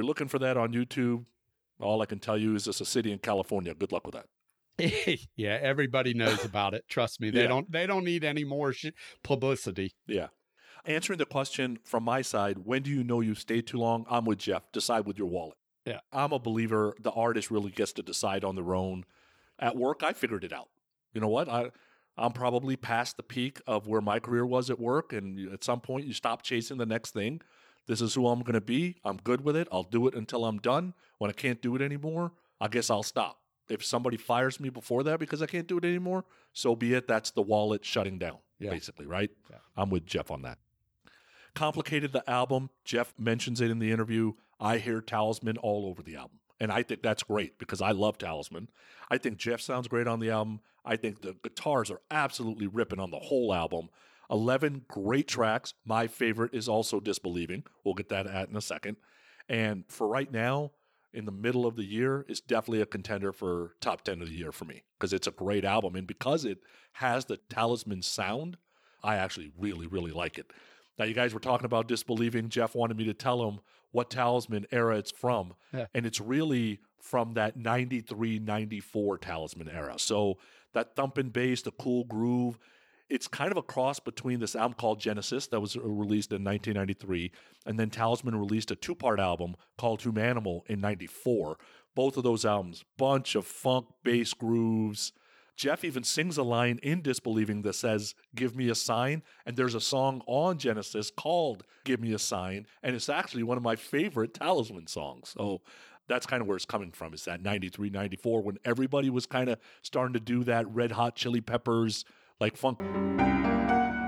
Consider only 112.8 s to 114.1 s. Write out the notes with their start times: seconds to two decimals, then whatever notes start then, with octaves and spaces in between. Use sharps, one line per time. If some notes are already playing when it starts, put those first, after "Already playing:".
Already playing: F#2 G3
112.94 G3
113.18 C2 G5
113.44 A#3
113.68 A#3 F#5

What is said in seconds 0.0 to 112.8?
you're looking for that on YouTube, all I can tell you is it's a city in California. Good luck with that. yeah, everybody knows about it. Trust me. They Yeah. don't they don't need any more sh- publicity. Yeah. Answering the question from my side, when do you know you stayed too long? I'm with Jeff. Decide with your wallet. Yeah. I'm a believer the artist really gets to decide on their own. At work, I figured it out. You know what? I I'm probably past the peak of where my career was at work, and at some point you stop chasing the next thing. This is who I'm going to be. I'm good with it. I'll do it until I'm done. When I can't do it anymore, I guess I'll stop. If somebody fires me before that because I can't do it anymore, so be it. That's the wallet shutting down, Yeah. basically, right? Yeah. I'm with Jeff on that. Complicated the album. Jeff mentions it in the interview. I hear Talisman all over the album. And I think that's great because I love Talisman. I think Jeff sounds great on the album. I think the guitars are absolutely ripping on the whole album. 11 great tracks. My favorite is also Disbelieving. We'll get that at in a second. And for right now, in the middle of the year, it's definitely a contender for top 10 of the year for me because it's a great album. And because it has the Talisman sound, I actually really, really like it. Now, you guys were talking about disbelieving. Jeff wanted me to tell him what Talisman era it's from. Yeah. And it's really from that 93, 94 Talisman era. So that thumping bass, the cool groove, It's kind of a cross between this album called Genesis that was released in 1993, and then Talisman released a two part album called Humanimal in 94. Both of those albums, bunch of funk bass grooves. Jeff even sings a line in Disbelieving that says, Give me a sign. And there's a song on Genesis called Give Me a Sign. And it's actually one of my favorite Talisman songs. So that's kind of where it's coming from is that 93, 94, when everybody was kind of starting to do that red hot chili peppers, like funk